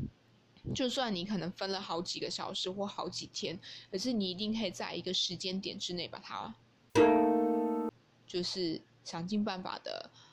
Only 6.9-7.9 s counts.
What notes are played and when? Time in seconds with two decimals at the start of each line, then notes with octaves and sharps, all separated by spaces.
6.95 A3 A#3 D#4 A4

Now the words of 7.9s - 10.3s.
就是想尽办法的